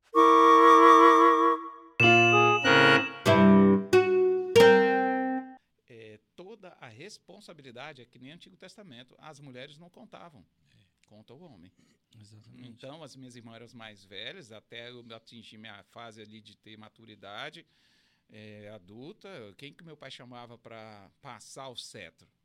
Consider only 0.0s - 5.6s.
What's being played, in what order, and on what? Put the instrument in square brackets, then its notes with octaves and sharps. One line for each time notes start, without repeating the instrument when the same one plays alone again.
[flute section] E4 A#4 C#6 D6
[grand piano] A#2 F4 [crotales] E7 F#7
[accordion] G#4 D#6
[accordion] A2 [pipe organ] C#3 A#4 F#6 [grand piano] C4
[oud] G2 C3 E4
F#4
C4 A#4